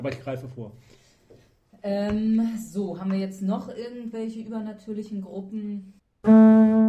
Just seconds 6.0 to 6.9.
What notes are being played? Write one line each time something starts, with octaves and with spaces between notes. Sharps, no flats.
A3